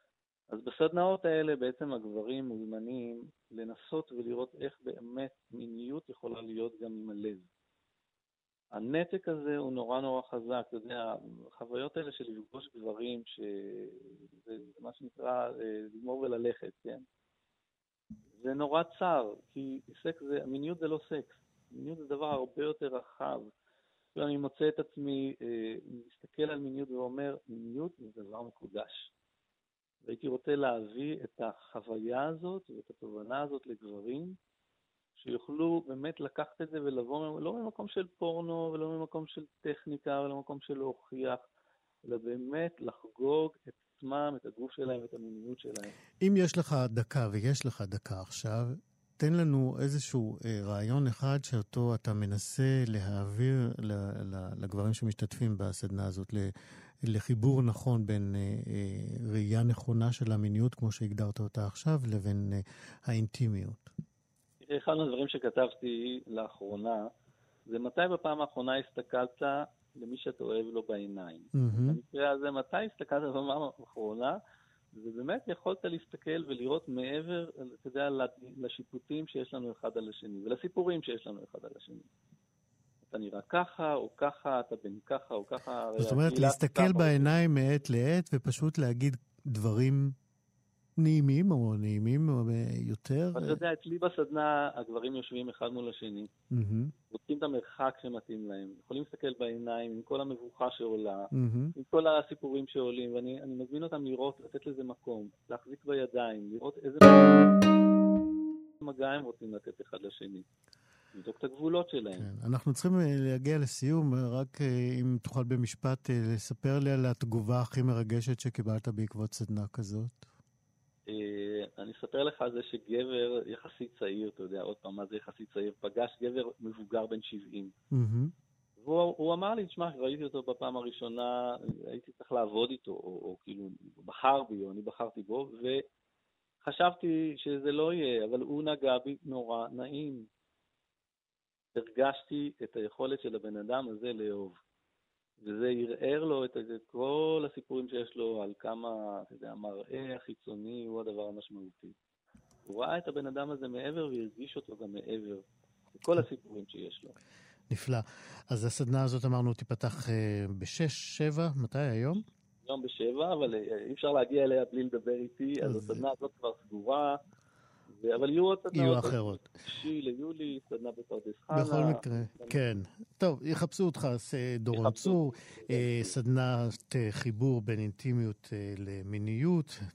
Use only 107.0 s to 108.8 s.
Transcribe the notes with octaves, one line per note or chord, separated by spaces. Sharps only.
D3 G3 C#4 D#5 D#6
D#4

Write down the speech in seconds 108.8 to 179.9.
מגע הם רוצים לתת אחד לשני. לבדוק את הגבולות שלהם. כן. אנחנו צריכים אה, להגיע לסיום, רק אה, אם תוכל במשפט אה, לספר לי על התגובה הכי מרגשת שקיבלת בעקבות סדנה כזאת. אה, אני אספר לך על זה שגבר יחסית צעיר, אתה יודע, עוד פעם, מה זה יחסית צעיר? פגש גבר מבוגר בן 70. והוא אמר לי, תשמע, ראיתי אותו בפעם הראשונה, הייתי צריך לעבוד איתו, או, או כאילו, הוא בחר בי, או אני בחרתי בו, וחשבתי שזה לא יהיה, אבל הוא נגע בי נורא נעים. הרגשתי את היכולת של הבן אדם הזה לאהוב. וזה ערער לו את, את כל הסיפורים שיש לו על כמה, אתה יודע, המראה החיצוני הוא הדבר המשמעותי. הוא ראה את הבן אדם הזה מעבר והרגיש אותו גם מעבר לכל הסיפורים שיש לו. נפלא. אז הסדנה הזאת, אמרנו, תיפתח אה, בשש, שבע, מתי היום? היום בשבע, אבל אה, אי אפשר להגיע אליה בלי לדבר איתי, אז הסדנה הזאת כבר סגורה. אבל יהיו עוד סדנאות. יהיו אחרות. שישי ליולי, סדנה בפרדס חנה. בכל מקרה, כן. טוב, יחפשו אותך, דורון צור, אה, סדנת אה, חיבור בין אינטימיות אה, למיניות.